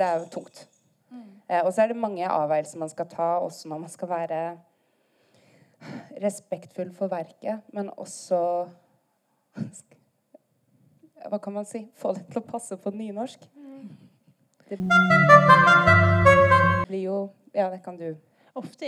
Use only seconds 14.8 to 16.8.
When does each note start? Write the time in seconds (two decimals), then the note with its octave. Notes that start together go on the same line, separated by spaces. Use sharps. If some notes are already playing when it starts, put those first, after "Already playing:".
Already playing: F#3
14.90 F5
15.10 D3 E5
15.29 D5
15.48 F3 C5
15.67 F5
15.87 G2 E5
16.25 G2 C#5
16.51 C5
16.63 F3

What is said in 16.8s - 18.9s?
blir jo Ja, det kan du. Ofte